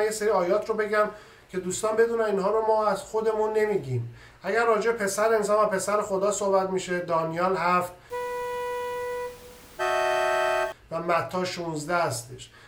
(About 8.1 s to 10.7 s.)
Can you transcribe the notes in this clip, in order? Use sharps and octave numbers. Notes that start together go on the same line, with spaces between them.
B4
F#4 D#5 E5 A5 G6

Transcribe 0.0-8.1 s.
یه سری آیات رو بگم که دوستان بدون اینها رو ما از خودمون نمیگیم. اگر راجع پسر انسان و پسر خدا صحبت میشه دانیال هفت